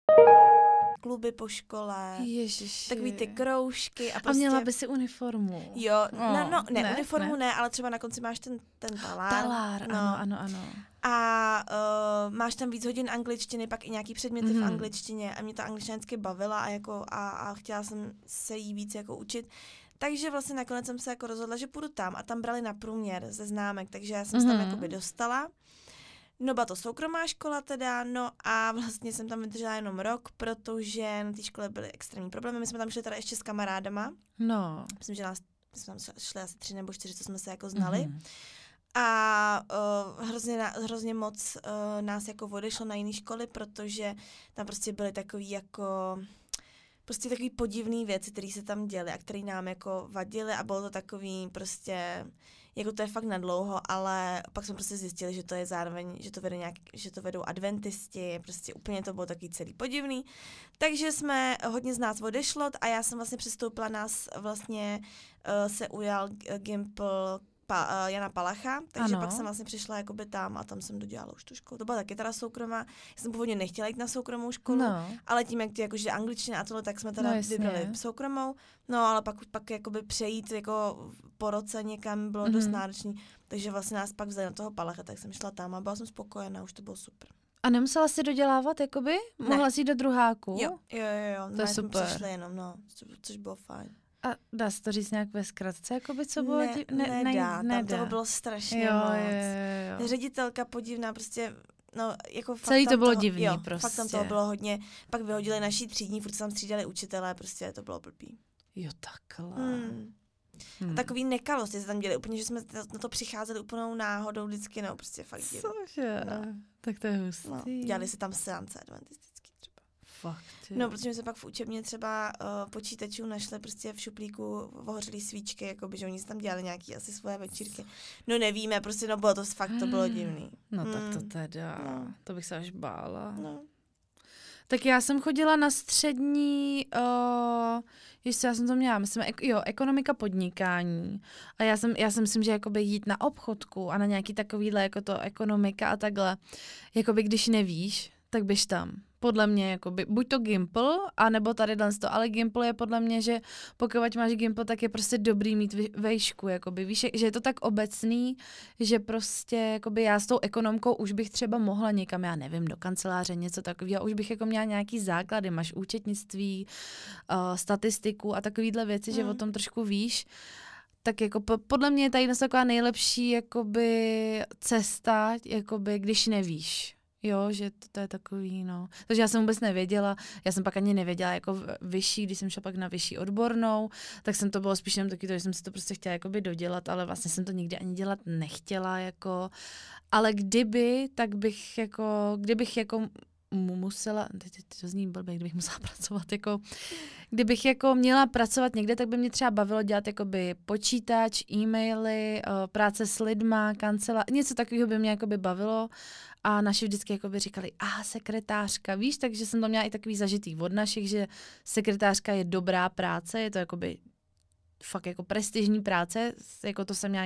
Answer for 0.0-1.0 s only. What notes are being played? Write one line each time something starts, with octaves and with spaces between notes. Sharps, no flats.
D#5
A#4
G#5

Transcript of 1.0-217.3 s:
kluby po škole, Ježiši. takový ty kroužky a A prostě... měla by si uniformu. Jo, Oh, no, no ne, ne, uniformu ne. ne. ale třeba na konci máš ten, ten talár. Talár, no. ano, ano, ano. A uh, máš tam víc hodin angličtiny, pak i nějaký předměty mm-hmm. v Mhm. angličtině a mě ta angličtina vždycky bavila a, jako, a, a chtěla jsem se jí víc jako učit. Takže vlastně nakonec jsem se jako rozhodla, že půjdu tam a tam brali na průměr ze známek, takže já jsem se tam Mhm. jakoby dostala. No byla to soukromá škola teda, no a vlastně jsem tam vydržela jenom rok, protože na té škole byly extrémní problémy. My jsme tam šli teda ještě s kamarádama, No. myslím, že nás my jsme tam šli asi tři nebo čtyři, co jsme se jako znali. Mhm. A uh, hrozně, na- hrozně moc uh, nás jako odešlo na jiné školy, protože tam prostě byly takový jako prostě takový podivný věci, které se tam děly a které nám jako vadily a bylo to takový prostě jako to je fakt nadlouho, ale pak jsme prostě zjistili, že to je zároveň, že to, vede nějak, že to vedou adventisti, prostě úplně to bylo takový celý podivný. Takže jsme, hodně z nás odešlo a já jsem vlastně přistoupila, nás vlastně uh, se ujal Gimple pa, uh, Jana Palacha, takže Ano. pak jsem vlastně přišla jakoby tam a tam jsem dodělala už tu školu. To byla taky teda soukromá. Já jsem původně nechtěla jít na soukromou školu, No. ale tím, jak ty jakože angličtina a tohle, tak jsme teda No, jasně. vybrali soukromou. No, ale pak, pak jakoby přejít jako po roce někam bylo mm-hmm. dost Mhm. náročný. Takže vlastně nás pak vzali na toho Palacha, tak jsem šla tam a byla jsem spokojená, už to bylo super. A nemusela si dodělávat, jakoby? Mohla si jít do druháku? Jo, jo, jo, jo. To je jsme super. Přišli jenom, no, co- což bylo fajn. A dá se to říct nějak ve zkratce, jakoby, co bylo? ne, div- nedá, tam nedá. toho bylo strašně jo, moc. jo, jo. Ředitelka podivná, prostě, no, jako fakt Celý to bylo toho, divný jo, fakt tam prostě. toho bylo hodně. Pak vyhodili naší třídní, furt tam střídali učitelé, prostě to bylo blbý. Jo, takhle. Hmm. Hmm. A takový nekalosti se tam děli úplně, že jsme na to přicházeli úplnou náhodou vždycky, no, prostě fakt divný. Cože? No. Tak to je hustý. No, dělali se tam seance adventistický třeba. Fakt, jo. No, protože my jsme pak v učebně třeba uh, počítačů našli prostě v šuplíku ohořelý svíčky, jakoby, že oni tam dělali nějaký asi svoje večírky. No nevíme, prostě no bylo to fakt, to bylo divný. No tak to Hmm. teda, No. to bych se až bála. No. Tak já jsem chodila na střední, uh, ještě já jsem to měla, myslím, ek, jo, ekonomika podnikání. A já jsem, já si myslím, že jakoby jít na obchodku a na nějaký takovýhle, jako to ekonomika a takhle, jakoby když nevíš, tak běž tam. Podle mě, jakoby, buď to Gimple, anebo tady dnes to, ale Gimple je podle mě, že pokud máš Gimple, tak je prostě dobrý mít vejšku, jakoby, víš, že je to tak obecný, že prostě, jakoby já s tou ekonomkou už bych třeba mohla někam, já nevím, do kanceláře, něco takového, už bych jako měla nějaký základy, máš účetnictví, uh, statistiku a takovýhle věci, mm. že Mm. o tom trošku víš, tak jako po, podle mě je tady dnes taková nejlepší jakoby cesta, jakoby když nevíš. Jo, že to, to je takový, no. Takže já jsem vůbec nevěděla, já jsem pak ani nevěděla jako vyšší, když jsem šla pak na vyšší odbornou, tak jsem to bylo spíš jenom taky to, že jsem si to prostě chtěla jakoby dodělat, ale vlastně jsem to nikdy ani dělat nechtěla, jako, ale kdyby, tak bych jako, kdybych jako musela, teď, to zní blbě, kdybych musela pracovat, jako, kdybych jako měla pracovat někde, tak by mě třeba bavilo dělat jakoby počítač, e-maily, eh, práce s lidma, kancela, něco takového by mě jakoby bavilo a naši vždycky jakoby říkali, a sekretářka, víš, takže jsem to měla i takový zažitý od našich, že sekretářka je dobrá práce, je to jakoby fakt jako prestižní práce, jako to jsem měla,